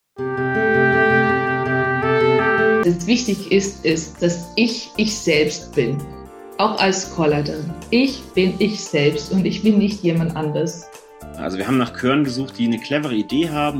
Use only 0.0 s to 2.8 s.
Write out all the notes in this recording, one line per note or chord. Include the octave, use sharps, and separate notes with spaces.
C3 G4
C3
A3
C3
A3
C3
C3
C3
C3 G4
C3
C3 A4
C3
A3 G4
A3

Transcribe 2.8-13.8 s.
jetzt wichtig ist, ist, dass ich ich selbst bin. Auch als Chorleiterin. Ich bin ich selbst und ich bin nicht jemand anders. Also wir haben nach Chören gesucht, die eine clevere Idee haben